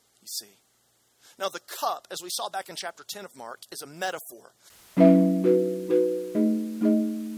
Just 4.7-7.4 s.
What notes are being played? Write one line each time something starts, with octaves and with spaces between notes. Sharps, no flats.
F#3 C#4 E4 B4 E5
D#4 F#4 B4
D#4 F#4 B4
A3 D#4 G#4 D#5
A3 D#4 G#4 D#5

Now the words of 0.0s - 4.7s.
you see. Now, the cup, as we saw back in chapter 10 of Mark, is a metaphor.